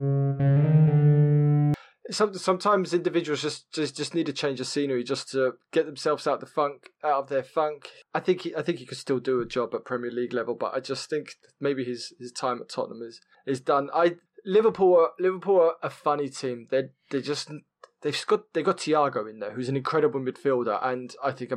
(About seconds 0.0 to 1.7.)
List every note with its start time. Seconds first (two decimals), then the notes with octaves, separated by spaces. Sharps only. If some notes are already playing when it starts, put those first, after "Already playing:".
Already playing: C#3
0.40 C#3
0.57 D3
0.64 D#3
0.87 D3